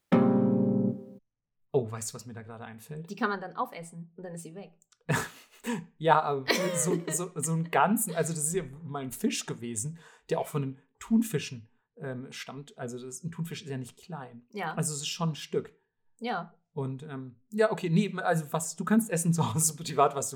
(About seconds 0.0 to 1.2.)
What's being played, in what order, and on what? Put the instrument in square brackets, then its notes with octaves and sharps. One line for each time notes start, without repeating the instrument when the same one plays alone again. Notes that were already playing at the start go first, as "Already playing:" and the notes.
[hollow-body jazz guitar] A#2 C#3 G3 G#3 C4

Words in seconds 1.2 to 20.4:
Oh, weißt du, was mir da gerade einfällt? Die kann man dann aufessen und dann ist sie weg. Ja, aber so, so, so einen ganzen, also das ist ja mal ein Fisch gewesen, der auch von den Thunfischen ähm, stammt. Also das, ein Thunfisch ist ja nicht klein. Ja, Also es ist schon ein Stück. ja. Und ähm, ja, okay, nee, also was, du kannst essen zu Hause privat, was du